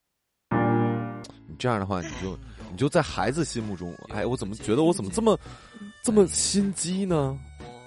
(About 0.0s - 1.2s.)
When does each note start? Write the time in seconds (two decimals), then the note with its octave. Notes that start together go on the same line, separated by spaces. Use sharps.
0.51 A#2 G3 A#3 D4